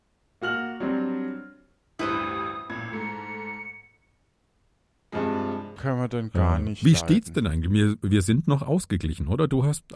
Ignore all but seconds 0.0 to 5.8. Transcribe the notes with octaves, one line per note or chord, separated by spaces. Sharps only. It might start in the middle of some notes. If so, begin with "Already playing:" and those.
A#3 F#4 F6 F#7
F#3 G3 C4 D4
A1 D2 G2 E4 B4 C5 D#6
A1 A#2 G#6
G#2 A3 C#7
G2 C3 F3 G#3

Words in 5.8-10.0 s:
können wir denn gar nicht Wie leiden? steht's denn eigentlich? Wir, wir sind noch ausgeglichen, oder? Du hast